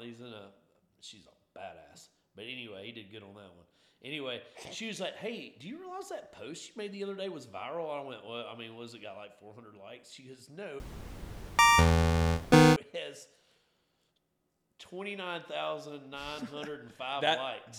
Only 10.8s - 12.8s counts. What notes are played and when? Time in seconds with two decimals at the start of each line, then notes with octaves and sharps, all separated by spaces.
11.59 A#5 D6
11.78 E2
12.52 D#3 B3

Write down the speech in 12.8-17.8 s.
it has." 29,905 That, likes.